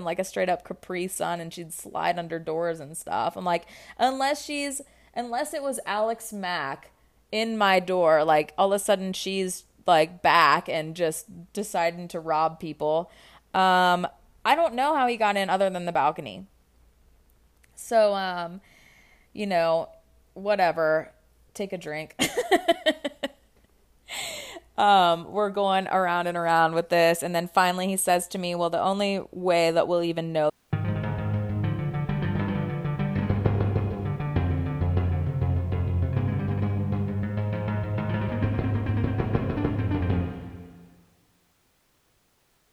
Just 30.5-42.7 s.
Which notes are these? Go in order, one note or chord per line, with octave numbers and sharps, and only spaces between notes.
G#2 D#3
G#2 F3
D#3
G#2 D3
G#2 D#3
G#2
G#2
D3 F3
D3
D3
D3 G3
G2 F3
G2 D#3
F3
D3
D3
D3
D3 G3
G2 A#3
G#3
G2
G2 A#3
G2
G2
G2
D3
D3
F2 C4
D3
D3
F2
F2
D3
C3
F2
C3
F2
F2
C3
G2 A#3
D3 G#3
G3
G2 A#3
G3
G2 G#3
D3
G2
G#2
G#2
G#2
G#2 F3
G#2
G#2
G#2 D#3
G#2 F3
G3
G#2 A#3
G#2 C4
G#2 A#3
C4
G#2 A#3
G#2 C4
A#3
G#2 C4
G#2 A#3
G#2 C4
G#2
D4
G#2
F2 C4
F2 D4
C4
F2 F3